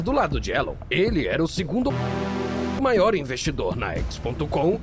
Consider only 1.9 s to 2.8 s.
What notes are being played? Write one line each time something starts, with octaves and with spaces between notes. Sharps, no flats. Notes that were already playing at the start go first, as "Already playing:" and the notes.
Already playing: E2 B2 G3